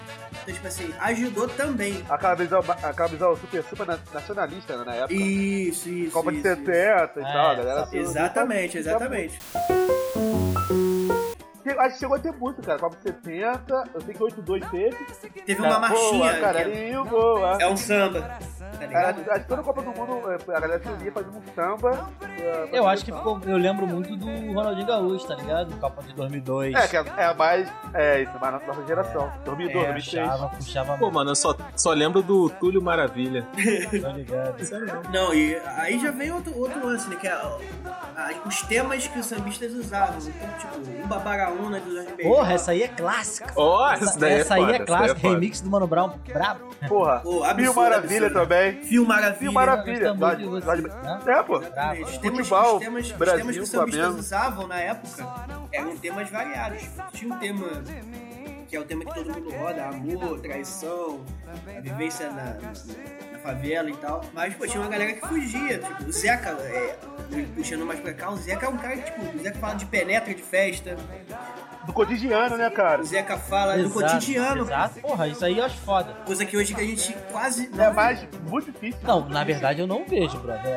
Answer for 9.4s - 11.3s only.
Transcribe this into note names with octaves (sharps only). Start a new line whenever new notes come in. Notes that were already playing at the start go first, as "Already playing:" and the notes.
F5
F#4
C5
A3
F#2
E6
F#3
A#4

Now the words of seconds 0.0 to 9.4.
Então, tipo assim, ajudou também. Aquela visão, aquela visão super, super na- nacionalista, né, na época. Isso, isso. Copa de isso, 70 e É, tal, a galera. exatamente. Exatamente, exatamente.